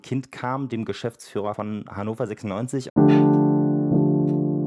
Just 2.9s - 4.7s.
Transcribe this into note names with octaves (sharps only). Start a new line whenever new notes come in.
D3 F3 A3 D4 G4
D3 F3 A3 D4 G4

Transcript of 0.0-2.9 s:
Kind kam, dem Geschäftsführer von Hannover 96